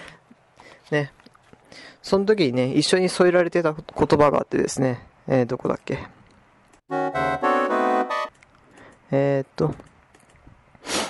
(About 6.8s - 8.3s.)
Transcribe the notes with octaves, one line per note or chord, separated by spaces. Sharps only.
D#3 C#4 F#4
D#2 C#3 C5 E5 F#5
B3 C4 D4 F#4 A4 C#5
A3 B3 C4 D#4 F#4 B4
D5 D#5 A5 B5 C#6 D#6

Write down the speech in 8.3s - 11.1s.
えー、っと、